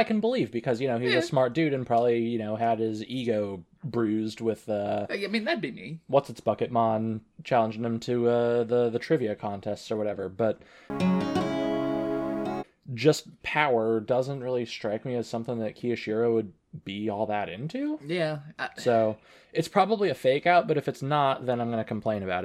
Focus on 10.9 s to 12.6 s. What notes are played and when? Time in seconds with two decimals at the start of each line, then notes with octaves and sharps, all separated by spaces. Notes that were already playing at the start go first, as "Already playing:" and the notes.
Already playing: C#3 G#3 C#4
11.00 F#3
11.20 D#4
11.35 F#4
11.41 E4
12.45 F#4